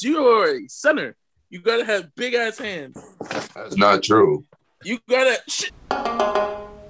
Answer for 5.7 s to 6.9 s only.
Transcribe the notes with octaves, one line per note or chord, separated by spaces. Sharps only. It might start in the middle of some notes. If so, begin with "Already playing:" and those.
C#4
A#3
G#3
G#3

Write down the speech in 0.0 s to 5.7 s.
You are a center. You gotta have big ass hands. That's not true. You gotta.